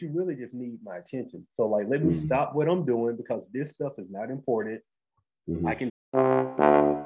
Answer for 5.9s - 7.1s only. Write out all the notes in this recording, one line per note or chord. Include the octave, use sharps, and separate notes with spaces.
C3
D2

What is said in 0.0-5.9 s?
you really just need my attention. So like, let me Mhm. stop what I'm doing because this stuff is not important. Mhm. I can